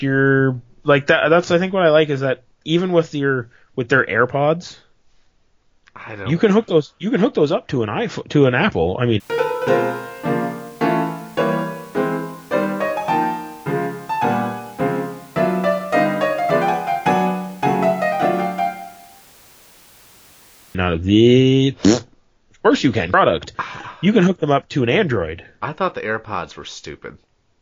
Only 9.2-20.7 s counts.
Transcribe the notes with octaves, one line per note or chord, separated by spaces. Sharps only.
A#4
A4 B4
B4
B2 G#3 C4 F4 A#4 C5
C#3 F3 A#3 D4
E3 A3 C#4 F4
E3 G3 A#3 B4 C#5
E3 G#3 C4
D#3 G3 B3 C5 D5
C#5 D#5
G#5
F3 A#3 D#4 G5 A5
C#3 F3 G#3
A5
A#2 G3 B3 D4 F#5 G#5
C#3 F3 G#3 C4
F#3 B3 D4 F4 D5 E5
D5 E5
D3 G3 B3 D#4 D#5 F5
C#5 D#5
F5
F3 G#3 B3 D5 E5
G5
F#5 G#5
F5 G5
F#3 B3 D4 F#5 G#5
C#3 F#3 A3 F#5 G#5
E5 F#5
D#5 F5
G5
F#3 A3 D4 F4 E5 F#5
F5 G5
F5 G5